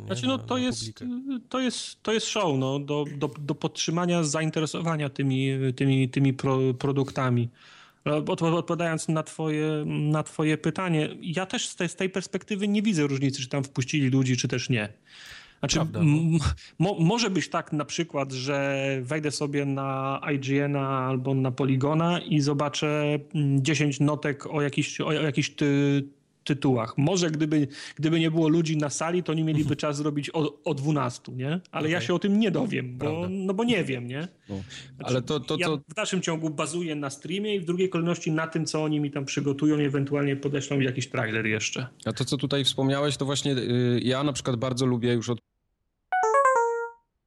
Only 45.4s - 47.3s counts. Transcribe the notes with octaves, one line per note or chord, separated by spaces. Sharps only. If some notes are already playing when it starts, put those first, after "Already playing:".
F#5
A4
C#5
C5
A#4